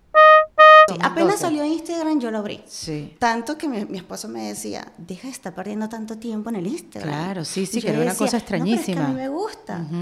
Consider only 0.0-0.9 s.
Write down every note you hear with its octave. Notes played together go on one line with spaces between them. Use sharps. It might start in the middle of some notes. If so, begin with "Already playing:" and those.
D#5
D#5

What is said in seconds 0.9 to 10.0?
2012. Apenas salió Instagram, yo lo abrí. Sí. Tanto que mi, mi esposo me decía, deja de estar perdiendo tanto tiempo en el Instagram. Claro, sí, sí, que era una decía, cosa "No, pero es que extrañísima". a mí me gusta.